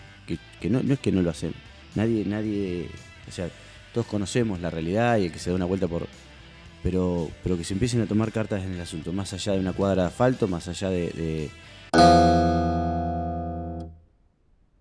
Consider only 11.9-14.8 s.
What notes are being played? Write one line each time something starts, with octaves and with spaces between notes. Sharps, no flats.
E2 F3